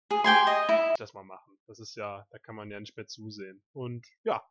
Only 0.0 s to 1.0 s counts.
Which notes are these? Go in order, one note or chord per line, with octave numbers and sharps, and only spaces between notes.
G#4
G4 G5 G#5 C6
D#5
E4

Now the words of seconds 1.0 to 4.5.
das mal machen. Das ist ja, da kann man ja nicht mehr zusehen. Und ja,